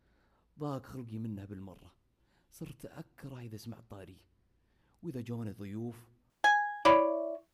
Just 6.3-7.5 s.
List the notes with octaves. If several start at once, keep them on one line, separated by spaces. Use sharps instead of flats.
G#5
E4 C#5 D5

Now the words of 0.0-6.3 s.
ضاق خلقي منه بالمرة. صرت أكره إذا سمعت طاريه وإذا جوني ضيوف